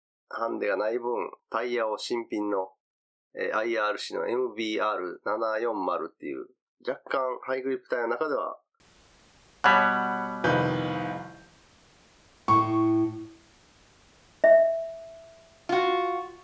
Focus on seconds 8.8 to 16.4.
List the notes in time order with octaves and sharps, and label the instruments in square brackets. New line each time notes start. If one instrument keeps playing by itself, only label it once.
[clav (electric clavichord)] B2 G3 [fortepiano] C#5 F#5 B5 [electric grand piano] F#6 G#6 B6
[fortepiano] C2 F2 [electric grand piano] D#3 B4 G6
[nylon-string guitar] A2 [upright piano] C#6
[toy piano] E5
[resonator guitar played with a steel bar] F4 F#4